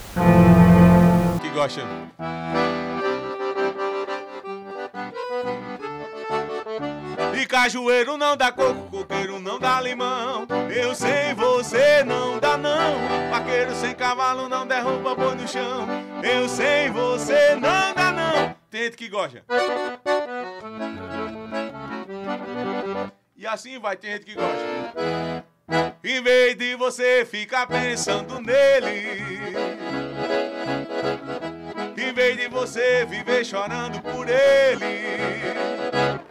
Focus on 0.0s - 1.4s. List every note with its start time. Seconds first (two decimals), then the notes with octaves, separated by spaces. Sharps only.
0.18 F1 A2 E3 F3 A3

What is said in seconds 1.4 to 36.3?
que gosta. Cajueiro não dá coco, coqueiro não dá limão. Eu sei, você não dá não. Vaqueiro sem cavalo não derruba boi no chão. Eu sei, você não dá não. Tem gente que gosta. E assim vai, tem gente que gosta. Em vez de você ficar pensando nele. Em vez de você viver chorando por ele.